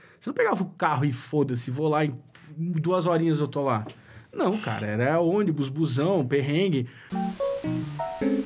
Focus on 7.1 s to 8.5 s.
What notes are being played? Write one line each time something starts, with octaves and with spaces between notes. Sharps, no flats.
F#3 A3 G5
B4 C#5
B2 F3 D#4
D3
E5 F#5 A#5
G#3 C4 C#4 A4